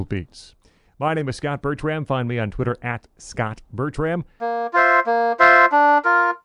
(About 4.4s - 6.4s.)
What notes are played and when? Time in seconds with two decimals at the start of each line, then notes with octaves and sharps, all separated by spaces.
4.41 A#3
4.73 F4 C5 E5
5.06 A#3
5.39 F4 C5 E5
5.72 D4
6.04 F4 A#4